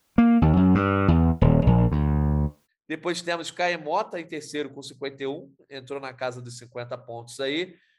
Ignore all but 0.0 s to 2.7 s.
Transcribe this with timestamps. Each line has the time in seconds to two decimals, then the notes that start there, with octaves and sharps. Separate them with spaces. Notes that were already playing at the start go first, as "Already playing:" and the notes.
0.18 A#3
0.42 D#2
0.57 F#2
0.75 G2
1.08 E2
1.41 D#1
1.67 A#1
1.92 D2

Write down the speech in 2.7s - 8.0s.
Depois temos Caio Mota em terceiro com 51, entrou na casa dos 50 pontos aí.